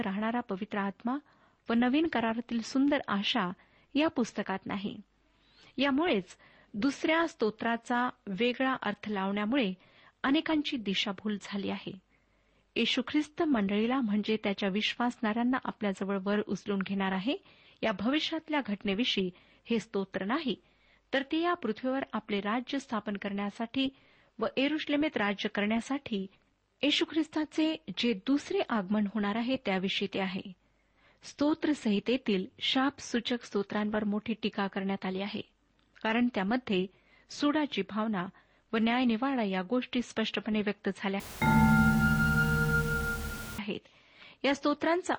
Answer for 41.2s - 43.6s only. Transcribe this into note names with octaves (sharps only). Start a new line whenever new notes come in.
D1 C#2 A#2 D#3 A3 F6